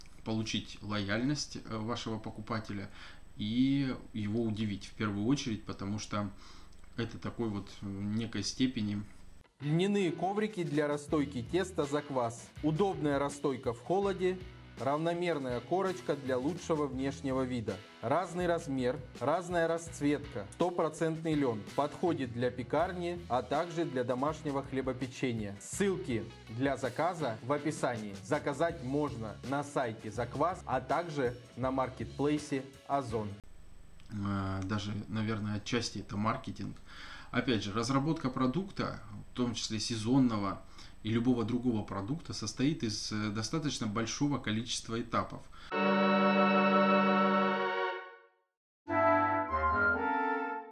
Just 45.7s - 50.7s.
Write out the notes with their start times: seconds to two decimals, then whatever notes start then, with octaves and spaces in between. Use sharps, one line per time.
45.72 D3 G3 F#4 A#4 C#5 E6
48.88 G2 B3 D4 E4
49.49 D#2 C6
49.69 E2 G2 G#3 F6
49.94 A#3 C4 C#4 A4 A#4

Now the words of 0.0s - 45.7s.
получить лояльность э, вашего покупателя и его удивить в первую очередь, потому что это такой вот некой степени Льняные коврики для расстойки теста за квас. Удобная расстойка в холоде Равномерная корочка для лучшего внешнего вида. Разный размер, разная расцветка, стопроцентный лен. Подходит для пекарни, а также для домашнего хлебопечения. Ссылки для заказа в описании. Заказать можно на сайте Заквас, а также на маркетплейсе Озон. А, даже, наверное, отчасти это маркетинг. Опять же, разработка продукта, в том числе сезонного, и любого другого продукта состоит из э, достаточно большого количества этапов.